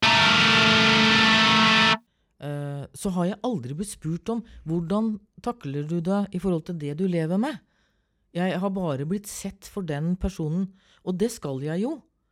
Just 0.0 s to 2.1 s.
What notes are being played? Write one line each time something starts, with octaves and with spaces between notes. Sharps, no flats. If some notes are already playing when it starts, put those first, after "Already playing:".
A3 A#4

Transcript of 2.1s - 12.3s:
eh, så har jeg aldri blitt spurt om hvordan takler du deg i forhold til det du lever med. Jeg har bare blitt sett for den personen, og det skal jeg jo.